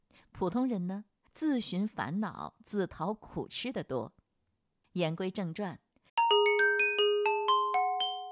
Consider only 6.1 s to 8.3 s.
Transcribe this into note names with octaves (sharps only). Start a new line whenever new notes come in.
A#5
G#4
C#7
G6
D#7
G#4
A5
C6
F#5
G7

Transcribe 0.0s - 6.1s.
普通人呢，自寻烦恼、自讨苦吃的多。言归正传，